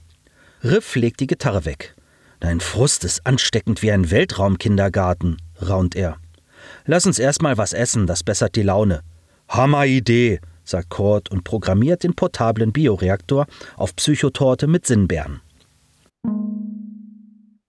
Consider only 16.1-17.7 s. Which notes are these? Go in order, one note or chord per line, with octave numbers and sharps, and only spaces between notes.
G#3 A#3